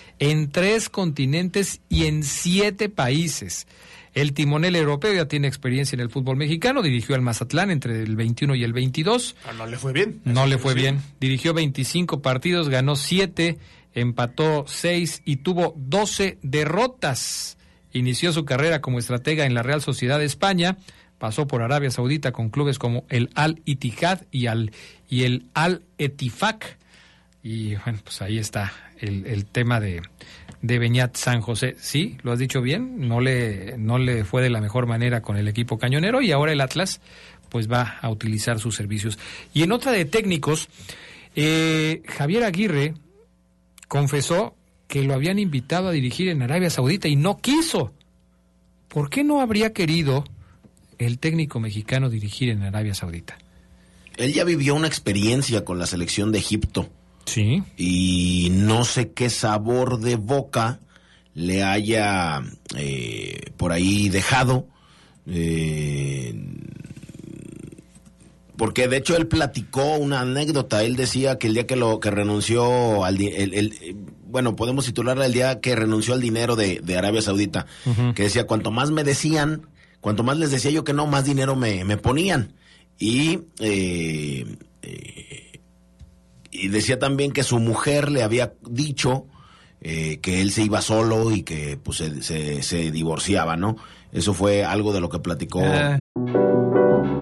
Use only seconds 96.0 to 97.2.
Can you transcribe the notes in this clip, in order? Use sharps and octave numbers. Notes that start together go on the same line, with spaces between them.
B2
G3 D4 F#4 B4
B2
G3 D4 F#4 B4
C#2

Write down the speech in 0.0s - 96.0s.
en tres continentes y en siete países. El timonel europeo ya tiene experiencia en el fútbol mexicano, dirigió al Mazatlán entre el 21 y el 22. Ah, no le fue bien. No le fue bien. Dirigió 25 partidos, ganó 7, empató 6 y tuvo 12 derrotas. Inició su carrera como estratega en la Real Sociedad de España. Pasó por Arabia Saudita con clubes como el Al Ittihad y, al, y el Al Etifak. Y bueno, pues ahí está el, el tema de, de Beñat San José. Sí, lo has dicho bien, no le, no le fue de la mejor manera con el equipo cañonero y ahora el Atlas pues va a utilizar sus servicios. Y en otra de técnicos, eh, Javier Aguirre confesó que lo habían invitado a dirigir en Arabia Saudita y no quiso. ¿Por qué no habría querido el técnico mexicano dirigir en Arabia Saudita? Él ya vivió una experiencia con la selección de Egipto Sí. y no sé qué sabor de boca le haya eh, por ahí dejado. eh, porque de hecho él platicó una anécdota. Él decía que el día que lo que renunció al di- el- el- bueno, podemos titularla el día que renunció al dinero de, de Arabia Saudita, que decía cuanto más me decían, cuanto más les decía yo que no, más dinero me, me ponían. Y eh, eh, y decía también que su mujer le había dicho eh, que él se iba solo y que pues se, se, se divorciaba, ¿no? Eso fue algo de lo que platicó Ah.